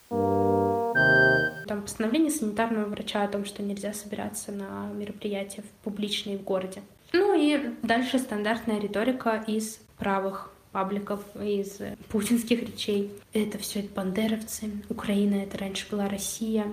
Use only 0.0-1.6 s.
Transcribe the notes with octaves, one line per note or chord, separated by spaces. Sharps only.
G2 A#3
D#2 C3 G6